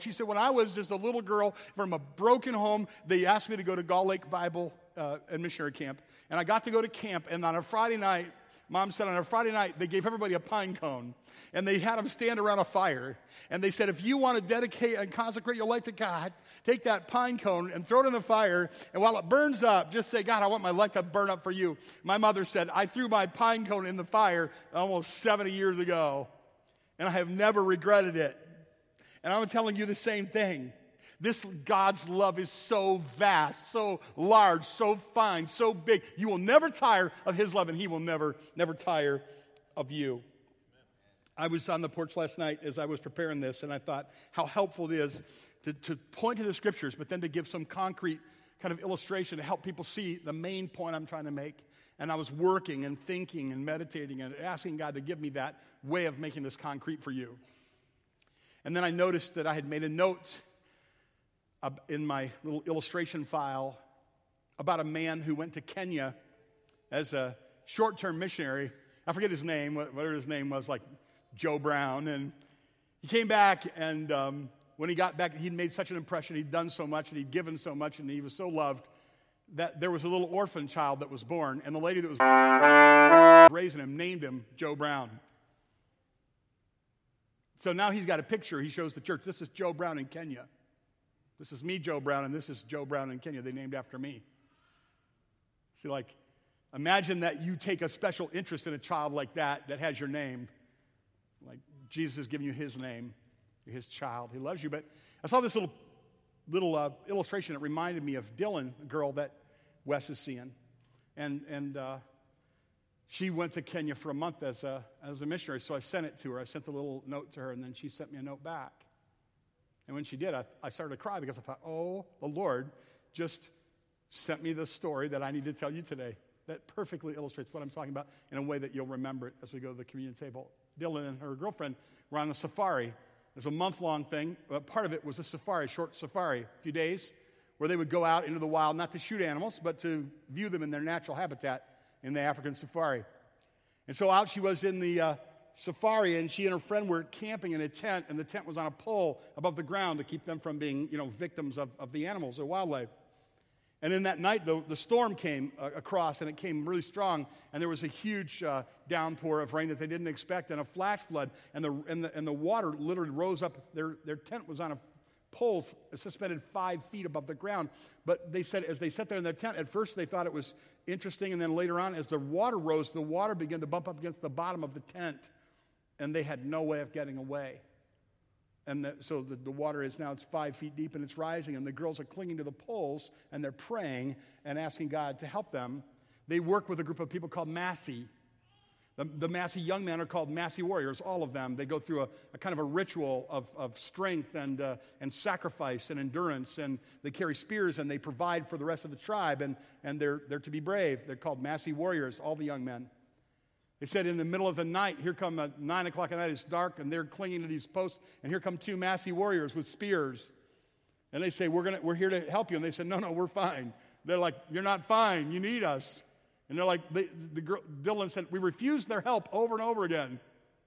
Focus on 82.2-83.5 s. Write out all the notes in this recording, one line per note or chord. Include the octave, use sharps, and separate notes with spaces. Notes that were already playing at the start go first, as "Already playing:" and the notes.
Already playing: C3 C4
D3 D4
E3 E4